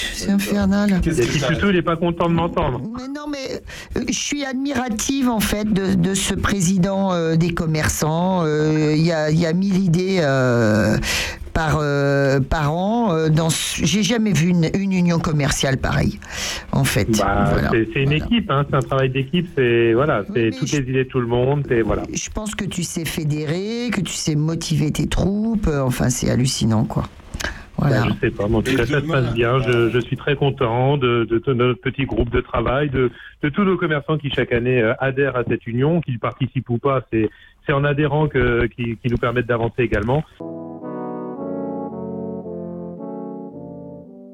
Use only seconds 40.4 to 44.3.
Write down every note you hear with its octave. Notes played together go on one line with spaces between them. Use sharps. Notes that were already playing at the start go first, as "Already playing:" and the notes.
Already playing: G#2 E3 G#3 B3 E4
D3 F#3 B3 D#4 F#4
G2 D#3 F#3 A3 C#4
F#2 C#3 F#3 A3
F2 C3 F3 A3
D#3 F#3 A3 C#4
F2 C#3 F3 A#3 D4
G3 B3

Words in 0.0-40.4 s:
C'est infernal. Qu'est-ce Et puis Toutou, il est pas content de m'entendre. Mais suis admirative en fait de, de ce président euh, des commerçants. Euh, Il y, a, y a mille idées euh, par, par an. dans J'ai jamais vu une, une union commerciale pareille, en fait. Bah, Voilà. c'est une équipe, hein, c'est un travail d'équipe, c'est voilà, c'est toutes les idées de tout le monde, voilà. Je pense que tu sais fédérer, que tu sais motiver tes troupes. Enfin, c'est hallucinant, quoi. Voilà. Bah, je sais pas, mais en tout cas, ça se passe bien. Je, je suis très content de, de, notre petit groupe de travail, de, de tous nos commerçants qui chaque année euh, adhèrent à cette union, qu'ils participent ou pas. C'est c'est en adhérant que, qui, qui nous permettent d'avancer également.